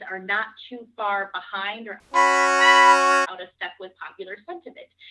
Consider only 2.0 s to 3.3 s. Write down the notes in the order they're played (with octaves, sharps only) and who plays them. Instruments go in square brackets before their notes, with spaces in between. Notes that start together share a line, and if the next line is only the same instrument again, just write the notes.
[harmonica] C#4 F#4 [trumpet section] B5
[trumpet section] B5